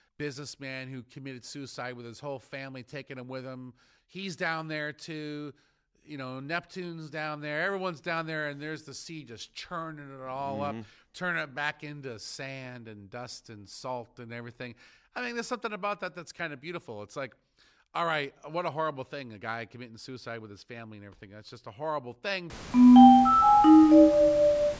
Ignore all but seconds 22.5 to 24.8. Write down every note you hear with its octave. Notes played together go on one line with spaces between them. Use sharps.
B3
G5
E6
G#5
D#4
D5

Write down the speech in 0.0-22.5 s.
businessman who committed suicide with his whole family, taking him with him. He's down there too. You know, Neptune's down there. Everyone's down there, and there's the sea just churning it all up, mm-hmm. turning it back into sand and dust and salt and everything. I mean, there's something about that that's kind of beautiful. It's like, all right, what a horrible thing, a guy committing suicide with his family and everything. That's just a horrible thing.